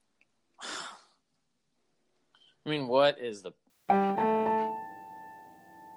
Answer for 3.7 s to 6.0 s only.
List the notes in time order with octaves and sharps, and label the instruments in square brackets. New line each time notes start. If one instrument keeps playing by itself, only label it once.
[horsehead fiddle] G3 [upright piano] G5
[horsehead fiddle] A3 [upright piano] A5
[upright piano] A5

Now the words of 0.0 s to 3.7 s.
I mean, what is the?